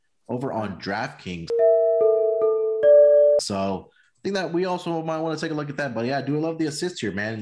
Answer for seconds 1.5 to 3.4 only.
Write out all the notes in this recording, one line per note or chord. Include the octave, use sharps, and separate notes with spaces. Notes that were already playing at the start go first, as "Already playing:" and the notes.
Already playing: A#4
E5
A4
A4
D5